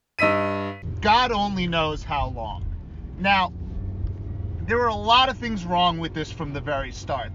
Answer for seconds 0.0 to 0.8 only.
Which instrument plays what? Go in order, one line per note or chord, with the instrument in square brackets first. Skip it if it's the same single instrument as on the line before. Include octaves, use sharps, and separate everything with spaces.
[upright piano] G2 D#5 E6 B6 D#7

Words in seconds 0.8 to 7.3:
God only knows how long. Now, there were a lot of things wrong with this from the very start.